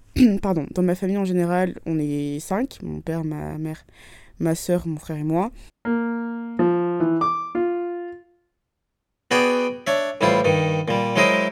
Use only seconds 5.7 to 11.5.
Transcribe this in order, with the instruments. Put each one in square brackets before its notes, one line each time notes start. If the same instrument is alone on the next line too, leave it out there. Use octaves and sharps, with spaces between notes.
[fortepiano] A#3
F3
E3
D6
F4
[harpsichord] B3 F#4 G#4 D5 G5
D4 C#5 E5
A1 G3 E4 F4 C5
G2 D#3
A#2 G3
F#3 G#3 E4 A#4 C5 D#5